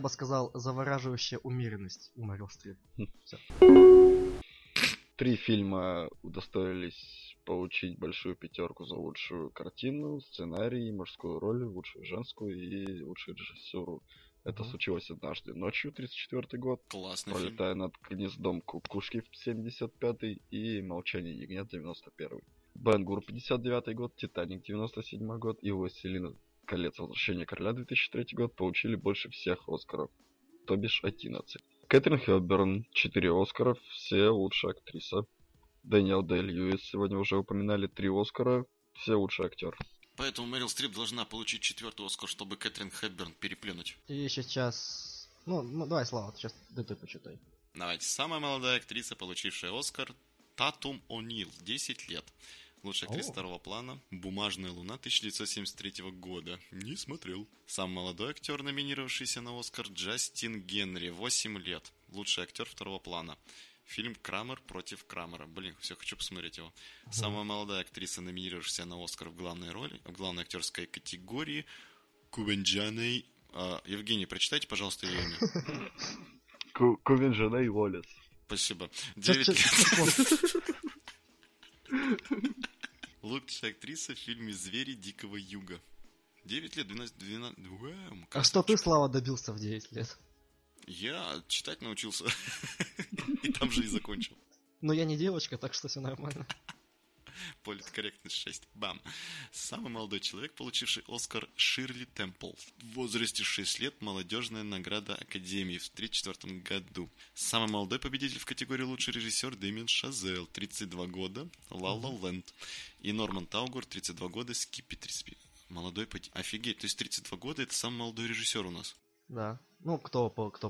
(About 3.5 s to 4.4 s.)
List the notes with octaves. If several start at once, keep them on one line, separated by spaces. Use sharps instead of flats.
F#4
C#4
F#4